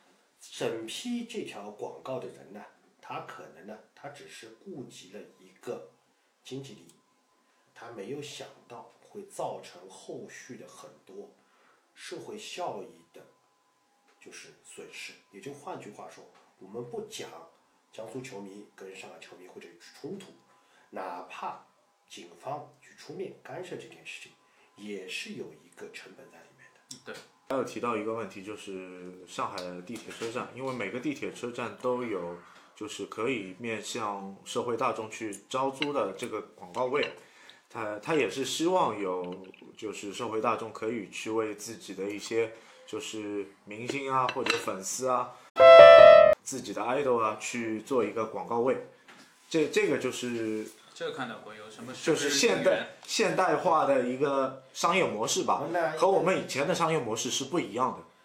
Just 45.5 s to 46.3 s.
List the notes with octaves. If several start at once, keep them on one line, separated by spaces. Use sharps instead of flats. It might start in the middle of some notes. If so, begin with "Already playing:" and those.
C5 E5
D5
D#5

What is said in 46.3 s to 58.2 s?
自己的 idol 啊去做一个广告位，这这个就是这看到过有什么？就是现代现代化的一个商业模式吧，和我们以前的商业模式是不一样的。